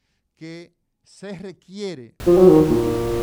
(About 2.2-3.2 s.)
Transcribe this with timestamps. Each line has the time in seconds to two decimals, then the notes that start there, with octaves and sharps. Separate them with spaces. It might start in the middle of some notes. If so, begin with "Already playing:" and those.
2.27 F3
2.38 F#3
2.49 D#3
2.70 A#2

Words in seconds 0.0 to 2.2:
que se requiere